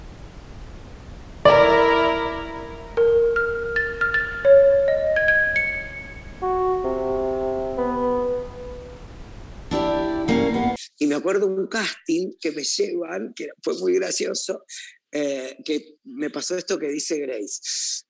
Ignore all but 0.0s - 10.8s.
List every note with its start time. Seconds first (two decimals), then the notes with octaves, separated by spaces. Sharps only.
1.45 E4 A#4 D5
2.97 A#4
3.36 F6
3.76 A6
4.01 F6
4.14 A6
4.45 C#5
4.88 D#5
5.16 G#6
5.28 G#6
5.56 C#7
6.42 F#4
6.84 C3
7.77 B3
9.71 D4 E4 G4 D5
10.28 G3 A#3 C#4 A#4 F5
10.54 B3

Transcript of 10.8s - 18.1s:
Y me acuerdo un casting que me llevan, que fue muy gracioso, eh, que me pasó esto que dice Grace.